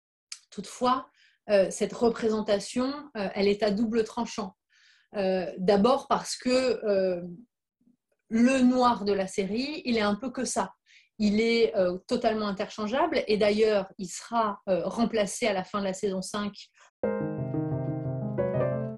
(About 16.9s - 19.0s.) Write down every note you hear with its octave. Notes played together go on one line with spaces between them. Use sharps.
G#3 A#4 C5
D#3
C3
D#3
C3
D#3
C3
G#3
F#3 B4 C#5
C3 D#5
C5 D5
A3